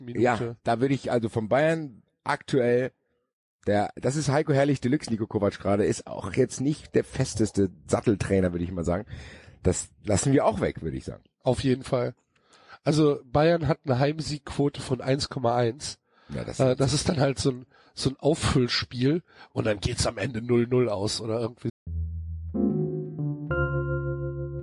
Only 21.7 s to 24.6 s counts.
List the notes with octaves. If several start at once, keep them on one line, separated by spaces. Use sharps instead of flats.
E2
G#3 A#3 C4 C#4 F4
D#3 F#4
D3
C#2 C#3 F4 C5 F6